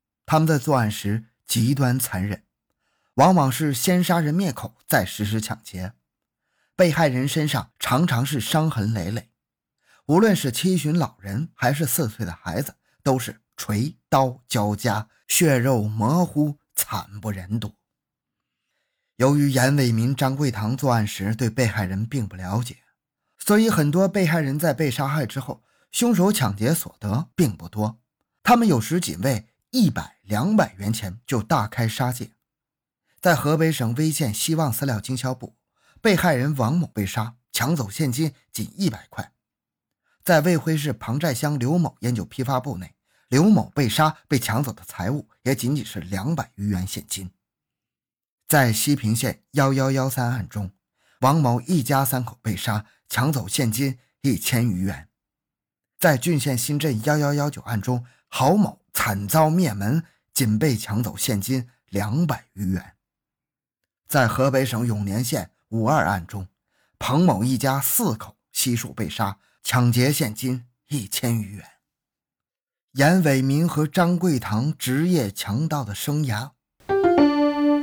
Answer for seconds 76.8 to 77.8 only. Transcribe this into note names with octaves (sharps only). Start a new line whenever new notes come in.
G4
F4
D4